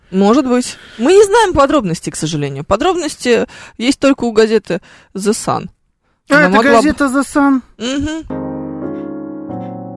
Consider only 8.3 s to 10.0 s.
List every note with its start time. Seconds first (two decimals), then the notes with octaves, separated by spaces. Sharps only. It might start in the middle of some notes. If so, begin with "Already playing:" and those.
Already playing: F2 D#3 G#3 C4 D#4
8.82 D#3 G#3 C#4 F4
9.48 A#2 F#3 C4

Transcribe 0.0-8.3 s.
Может быть. Мы не знаем подробностей, к сожалению. Подробности есть только у газеты The Sun. А, это могла газета The Sun?